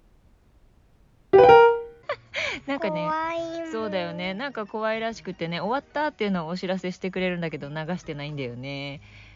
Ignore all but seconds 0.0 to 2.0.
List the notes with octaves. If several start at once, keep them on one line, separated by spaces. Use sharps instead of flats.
G4
B4
G5
A#4